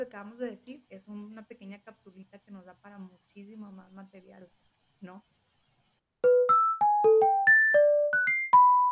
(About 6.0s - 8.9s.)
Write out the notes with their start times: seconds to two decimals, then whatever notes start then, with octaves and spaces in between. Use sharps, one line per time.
6.24 B4
6.49 E6
6.81 G#5
7.04 A4
7.22 G5
7.47 A6
7.74 D5
8.13 F#6
8.27 C7
8.53 B5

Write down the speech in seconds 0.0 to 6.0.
acabamos de decir es una pequeña capsulita que nos da para muchísimo más material, ¿no?